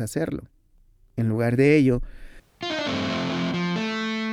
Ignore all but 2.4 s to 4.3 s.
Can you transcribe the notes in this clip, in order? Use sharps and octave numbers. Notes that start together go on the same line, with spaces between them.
F4
D#4
D4
G2 A3 C4
F3
F3
F3
A3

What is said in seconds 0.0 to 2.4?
hacerlo. En lugar de ello,